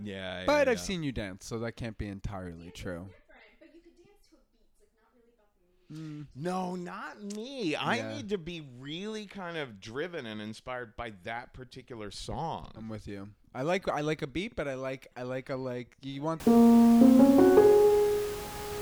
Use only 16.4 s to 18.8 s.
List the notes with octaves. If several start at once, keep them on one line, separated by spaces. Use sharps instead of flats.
A#3
C4
C#4
F#4
G#4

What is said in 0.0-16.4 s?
Yeah, yeah, but I've yeah. seen you dance, so that can't be entirely true. Different, but you could dance to a beat. It's like not really about the music. No, not me. I need to be really kind of driven and inspired by that particular song. I'm with you. I like I like a beat, but I like I like a like you want